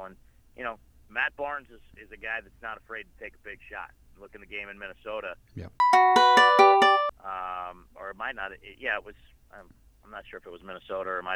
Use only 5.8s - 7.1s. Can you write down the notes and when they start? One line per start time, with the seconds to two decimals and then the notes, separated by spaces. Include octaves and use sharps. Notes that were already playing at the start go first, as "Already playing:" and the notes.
Already playing: B5
5.93 F#4
6.16 B4
6.37 D5
6.59 G4
6.82 D5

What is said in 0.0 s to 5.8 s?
And you know Matt Barnes is, is a guy that's not afraid to take a big shot. Look in the game in Minnesota, Yeah.